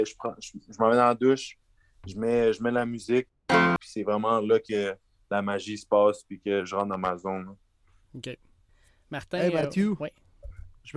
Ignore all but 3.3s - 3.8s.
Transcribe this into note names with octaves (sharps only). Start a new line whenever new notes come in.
F2 F3 A3 C4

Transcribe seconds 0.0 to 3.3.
je, prends, je, m'en vais dans la douche, je mets, je mets la musique,